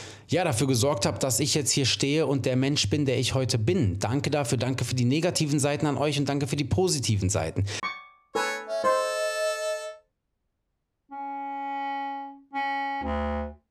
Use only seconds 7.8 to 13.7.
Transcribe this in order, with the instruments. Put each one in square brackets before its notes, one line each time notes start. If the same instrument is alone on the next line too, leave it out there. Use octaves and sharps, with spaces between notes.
[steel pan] C#6 D6
[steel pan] A4 B4 G#5 [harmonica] C#5
[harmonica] C#4 [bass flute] E5
[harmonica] A4 [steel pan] C5 [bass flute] D#5
[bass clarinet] C#4
C#4
D2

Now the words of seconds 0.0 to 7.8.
ja, dafür gesorgt habt, dass ich jetzt hier stehe und der Mensch bin, der ich heute bin. Danke dafür, danke für die negativen Seiten an euch und danke für die positiven Seiten.